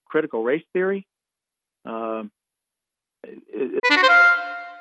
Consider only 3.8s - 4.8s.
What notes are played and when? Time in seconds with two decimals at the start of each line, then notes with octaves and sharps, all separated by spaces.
3.84 B4
3.90 D4
3.97 F#4
4.03 C5
4.09 F5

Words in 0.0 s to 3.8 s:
critical race theory. Um, it,